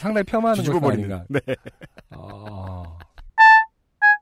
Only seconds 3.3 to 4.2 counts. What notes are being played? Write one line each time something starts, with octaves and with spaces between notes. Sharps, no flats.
A5
G#5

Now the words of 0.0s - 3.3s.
상당히 폄하하는 뒤집어 아닌가. 네. 어,